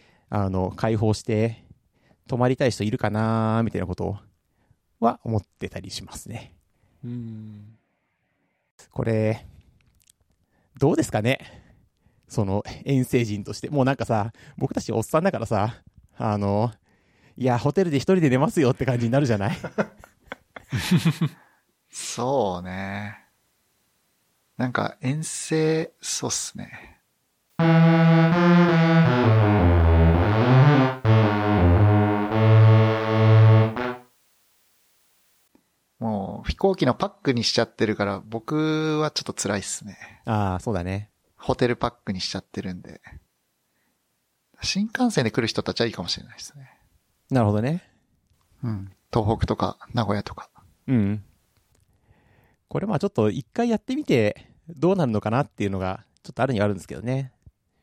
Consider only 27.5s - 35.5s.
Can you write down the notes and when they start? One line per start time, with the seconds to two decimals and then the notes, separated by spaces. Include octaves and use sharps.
27.59 E3
28.32 F3
28.68 E3
29.05 B2
29.23 A2
29.41 G#2
29.59 F2
29.78 E2
30.14 F2
30.22 G#2
30.31 A2
30.41 B2
30.50 C3
30.62 D3
30.74 C3
31.05 A2
31.22 G#2
31.58 F2
31.76 G#2
32.31 A2
33.76 B2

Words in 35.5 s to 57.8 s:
もう飛行機のパックにしちゃってるから僕はちょっと辛いっすね。ああ、そうだね。ホテルパックにしちゃってるんで。新幹線で来る人たちはいいかもしれないですね。なるほどね。うん。東北とか名古屋とか。うん。これまあちょっと一回やってみて、どうなるのかなっていうのが、ちょっとあるにはあるんですけどね。